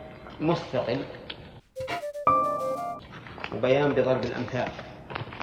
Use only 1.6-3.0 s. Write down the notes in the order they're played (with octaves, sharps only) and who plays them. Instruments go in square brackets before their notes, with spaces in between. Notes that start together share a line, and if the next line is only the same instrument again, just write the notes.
[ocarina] C5
F5
D5
D5
[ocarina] C5 [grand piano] D6
[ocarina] D5
C5
F5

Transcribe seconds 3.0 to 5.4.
وبيان بضرب الأمثال.